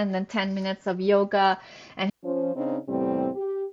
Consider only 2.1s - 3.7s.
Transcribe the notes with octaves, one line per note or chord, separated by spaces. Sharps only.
F3 C#4 C5
C#3 C4 D4 D#4
E2 A2 C3 G3 C4
G4